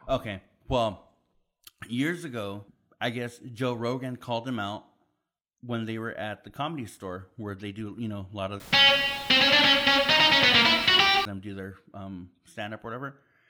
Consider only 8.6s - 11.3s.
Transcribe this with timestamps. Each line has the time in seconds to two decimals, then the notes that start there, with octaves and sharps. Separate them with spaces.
8.74 C#4
9.31 C4
9.42 C#4
9.53 D4
9.64 C#4
9.87 C#4
10.10 D#4
10.20 D#4
10.32 C#4
10.43 B3
10.55 A#3
10.66 E4
10.88 F#4
11.00 G4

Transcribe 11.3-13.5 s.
them do their um, stand up or whatever.